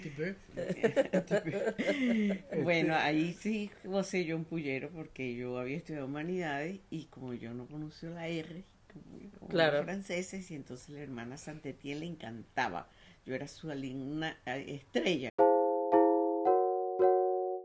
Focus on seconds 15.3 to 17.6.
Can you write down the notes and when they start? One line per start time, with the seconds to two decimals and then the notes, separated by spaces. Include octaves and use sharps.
15.38 E4 G#4 C5 F5 A5
15.92 E4 G#4 C5 F5 A5
16.45 F#4 A#4 C#5 F#5
16.99 F#4 A#4 C#5 F#5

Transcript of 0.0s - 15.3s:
peu. Bueno, ahí sí gocé yo un pullero porque yo había estudiado humanidades y como yo no conocía la R, como Claro. franceses y entonces la hermana Santetien le encantaba. Yo era su alumna eh, estrella